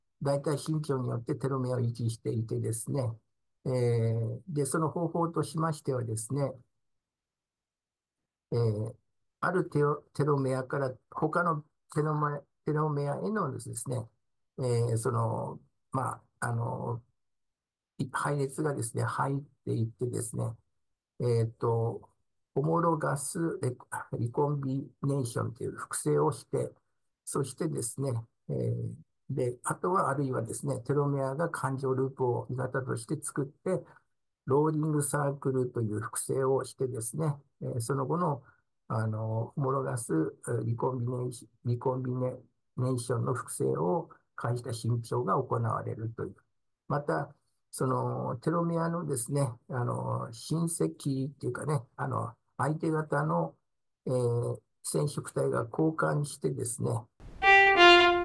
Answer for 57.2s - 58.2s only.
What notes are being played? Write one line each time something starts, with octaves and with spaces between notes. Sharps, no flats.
G4
F4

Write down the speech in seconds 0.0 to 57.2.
大体身長によってテロメアを維持していてですね、えーで、その方法としましてはですね、えーあるテロ、メアから他のテロメア、テロメアへのですね、えーその、まあ、あの、配列がですね、入っていってですね、えっと、ホモロガスリコンビネーションという複製をして、そしてですね、えーで、あとはあるいはですね、テロメアが環状ループを鋳型として作って、ローリングサークルという複製をしてですね、えーその後の、あの、ホモロガスリコンビネーション、リコンビネーションの複製を介した伸長が行われるという。また、そのテロメアのですね、あの、親戚っていうかね、あの、相手方の、えー染色体が交換してですね、